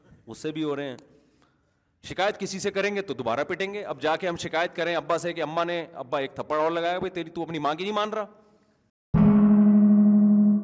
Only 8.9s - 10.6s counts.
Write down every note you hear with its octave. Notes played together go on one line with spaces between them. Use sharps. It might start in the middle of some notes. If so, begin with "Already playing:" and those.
E3 G#3 A3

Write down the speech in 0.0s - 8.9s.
اس سے بھی ہو رہے ہیں شکایت کسی سے کریں گے تو دوبارہ پٹیں گے اب جا کے ہم شکایت کریں ابا سے کہ اماں نے ابا ایک تھپڑ اور لگایا بھائی تیری تو اپنی ماں کی نہیں مان رہا